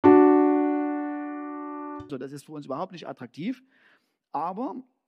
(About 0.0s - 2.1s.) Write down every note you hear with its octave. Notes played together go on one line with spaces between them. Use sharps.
D4 F#4